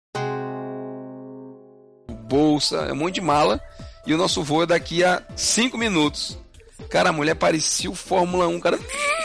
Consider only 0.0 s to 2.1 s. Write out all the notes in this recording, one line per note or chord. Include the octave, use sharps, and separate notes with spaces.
C3 G#3 F#4 G#4 G5 C6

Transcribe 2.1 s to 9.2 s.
bolsa, é um monte de mala, e o nosso voo é daqui a cinco minutos. Cara, a mulher parecia o Fórmula 1, cara.